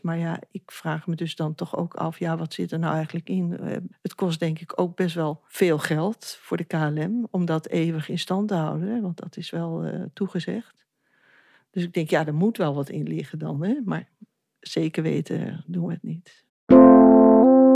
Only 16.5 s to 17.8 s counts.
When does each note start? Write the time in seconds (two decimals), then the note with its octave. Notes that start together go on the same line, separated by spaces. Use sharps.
16.71 A3 C4 F4 C5
17.44 C4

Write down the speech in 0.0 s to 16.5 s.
Maar ja, ik vraag me dus dan toch ook af, ja, wat zit er nou eigenlijk in? Het kost denk ik ook best wel veel geld voor de KLM om dat eeuwig in stand te houden. Want dat is wel uh, toegezegd. Dus ik denk, ja, er moet wel wat in liggen dan. Hè? Maar zeker weten doen we het niet.